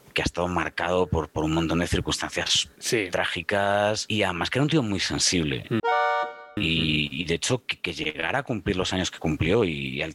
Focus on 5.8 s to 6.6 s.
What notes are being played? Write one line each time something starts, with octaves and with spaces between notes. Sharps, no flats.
A#4 D5 F#5